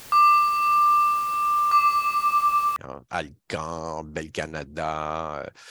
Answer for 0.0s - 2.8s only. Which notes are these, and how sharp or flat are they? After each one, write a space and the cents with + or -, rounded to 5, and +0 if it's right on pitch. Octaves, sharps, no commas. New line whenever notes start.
D6 +15
D6 +0